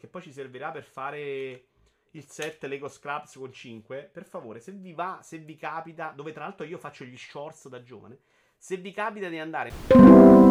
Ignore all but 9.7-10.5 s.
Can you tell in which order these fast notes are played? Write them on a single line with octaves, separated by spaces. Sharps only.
C5 B3 G3 C4 E4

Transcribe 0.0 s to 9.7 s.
che poi ci servirà per fare il set Lego Scraps con 5, per favore, se vi va, se vi capita, dove tra l'altro io faccio gli shorts da giovane, se vi capita di andare,